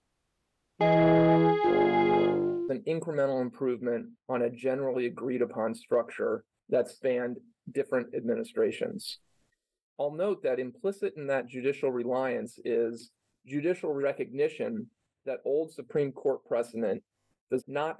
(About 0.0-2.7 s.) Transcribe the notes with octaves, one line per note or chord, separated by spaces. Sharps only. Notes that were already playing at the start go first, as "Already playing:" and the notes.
E3 G#4 D#5
G1 F4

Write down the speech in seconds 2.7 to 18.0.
an incremental improvement on a generally agreed upon structure that spanned different administrations. I'll note that implicit in that judicial reliance is judicial recognition that old Supreme Court precedent does not